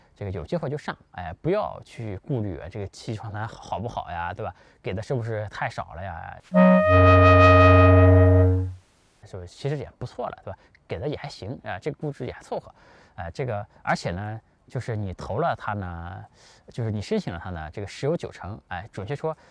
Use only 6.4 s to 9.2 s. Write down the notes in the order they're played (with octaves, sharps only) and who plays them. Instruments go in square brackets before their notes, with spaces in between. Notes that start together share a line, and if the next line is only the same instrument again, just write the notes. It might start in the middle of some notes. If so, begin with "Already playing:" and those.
[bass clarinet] F#3 [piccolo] D#5
[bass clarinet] F#2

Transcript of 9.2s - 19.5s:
是其实也不错了，对吧？给的也还行啊，这个估值也还凑合，哎，这个而且呢，就是你投了它呢，就是你申请了它呢，这个十有九成，哎，准确说